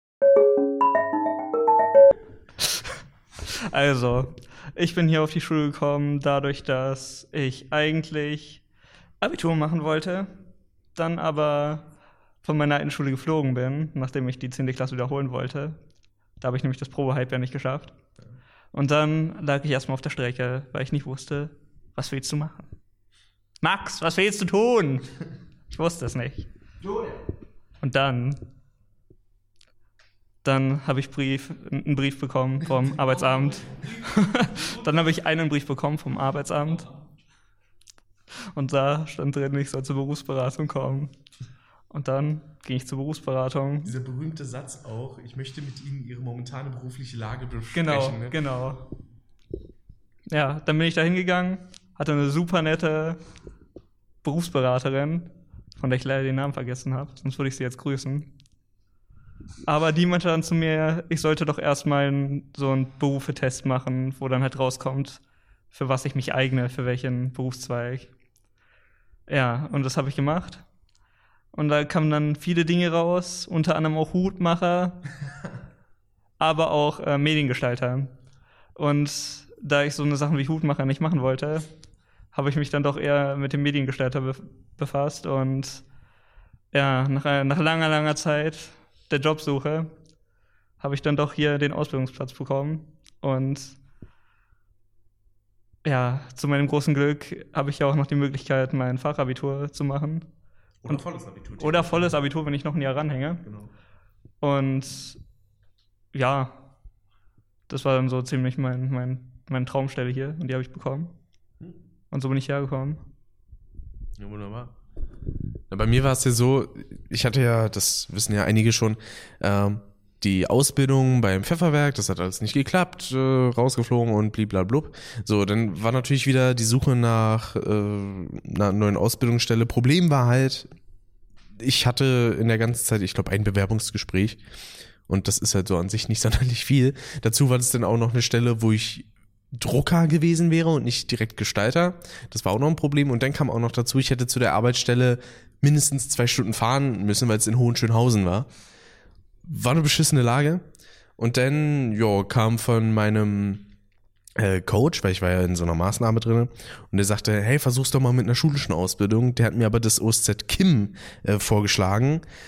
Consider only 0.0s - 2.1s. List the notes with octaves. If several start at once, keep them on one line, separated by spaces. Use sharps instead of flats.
C#5
G#4
C#4
B5
E5
D#4
E5
G5
A#4
A5
E5
C#5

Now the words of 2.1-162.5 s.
Also, ich bin hier auf die Schule gekommen, dadurch, dass ich eigentlich Abitur machen wollte, dann aber von meiner alten Schule geflogen bin, nachdem ich die 10. Klasse wiederholen wollte. Da habe ich nämlich das Probehalbjahr nicht geschafft. Und dann lag ich erstmal auf der Strecke, weil ich nicht wusste, was willst du machen? Max, was willst du tun? Ich wusste es nicht. Und dann dann habe ich Brief, einen Brief bekommen vom Arbeitsamt. dann habe ich einen Brief bekommen vom Arbeitsamt. Und da stand drin, ich soll zur Berufsberatung kommen. Und dann ging ich zur Berufsberatung. Dieser berühmte Satz auch, ich möchte mit Ihnen Ihre momentane berufliche Lage besprechen. Genau, ne? genau. Ja, dann bin ich da hingegangen, hatte eine super nette Berufsberaterin, von der ich leider den Namen vergessen habe, sonst würde ich sie jetzt grüßen. Aber die meinte dann zu mir, ich sollte doch erstmal so einen Berufetest machen, wo dann halt rauskommt, für was ich mich eigne, für welchen Berufszweig. Ja, und das habe ich gemacht. Und da kamen dann viele Dinge raus, unter anderem auch Hutmacher, aber auch äh, Mediengestalter. Und da ich so eine Sachen wie Hutmacher nicht machen wollte, habe ich mich dann doch eher mit dem Mediengestalter be befasst und ja, nach, äh, nach langer, langer Zeit der Jobsuche habe ich dann doch hier den Ausbildungsplatz bekommen und ja, zu meinem großen Glück habe ich ja auch noch die Möglichkeit, mein Fachabitur zu machen. Oder volles Abitur. Oder volles Abitur, wenn ich noch ein Jahr ranhänge. Genau. Und ja, das war dann so ziemlich mein, mein, meine Traumstelle hier und die habe ich bekommen. Und so bin ich hergekommen. Ja, wunderbar. Na, bei mir war es ja so, ich hatte ja, das wissen ja einige schon, ähm, die Ausbildung beim Pfefferwerk, das hat alles nicht geklappt, äh, rausgeflogen und bliblablub. So, dann war natürlich wieder die Suche nach äh, einer neuen Ausbildungsstelle. Problem war halt, ich hatte in der ganzen Zeit, ich glaube, ein Bewerbungsgespräch und das ist halt so an sich nicht sonderlich viel. Dazu war das dann auch noch eine Stelle, wo ich Drucker gewesen wäre und nicht direkt Gestalter. Das war auch noch ein Problem. Und dann kam auch noch dazu, ich hätte zu der Arbeitsstelle mindestens zwei Stunden fahren müssen, weil es in Hohenschönhausen war. War eine beschissene Lage. Und dann, ja, kam von meinem äh, Coach, weil ich war ja in so einer Maßnahme drinne und der sagte, hey, versuch's doch mal mit einer schulischen Ausbildung. Der hat mir aber das OSZ Kim äh, vorgeschlagen,